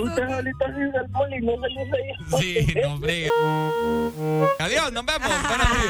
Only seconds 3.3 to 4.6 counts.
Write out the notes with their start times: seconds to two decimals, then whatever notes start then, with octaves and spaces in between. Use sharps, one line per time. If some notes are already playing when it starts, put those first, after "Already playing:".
Already playing: A#4
3.38 D#3
3.76 D#2
4.14 D#3
4.41 C#5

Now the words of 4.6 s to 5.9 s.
Adiós, nos vemos.